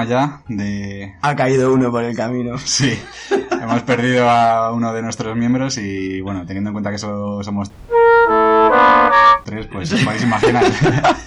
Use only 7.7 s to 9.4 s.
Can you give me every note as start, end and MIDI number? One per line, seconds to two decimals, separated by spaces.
7.92 8.25 70
8.27 8.68 57
8.27 8.68 64
8.27 8.68 69
8.69 9.06 58
8.69 9.06 59
8.69 9.06 62
8.69 9.06 71
8.69 9.06 72
9.09 9.32 73
9.09 9.32 82
9.09 9.32 86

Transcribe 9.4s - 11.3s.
tres, pues os podéis imaginar.